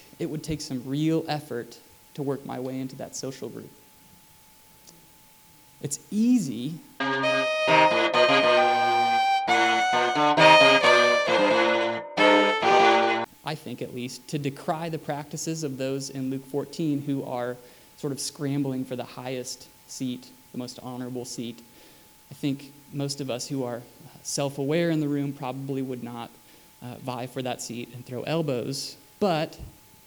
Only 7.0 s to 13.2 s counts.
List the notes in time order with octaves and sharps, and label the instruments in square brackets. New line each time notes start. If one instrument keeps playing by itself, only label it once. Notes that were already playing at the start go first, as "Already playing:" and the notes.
Already playing: [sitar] C3
[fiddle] D#5
[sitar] C3 D#3
A2
[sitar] A#2 [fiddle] D#5
[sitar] C3
A#2
[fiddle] G5
[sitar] A2 [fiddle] F#5
[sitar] A#2
D3
[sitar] C3 D#3 [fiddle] D#5
[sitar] C3
[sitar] A#2 [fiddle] D5
[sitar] A2 [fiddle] C5
[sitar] G2
A2
[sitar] G2 [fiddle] A4
[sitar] A2 [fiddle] G4
[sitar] A#2
A2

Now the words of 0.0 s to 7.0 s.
it would take some real effort to work my way into that social group. It's easy,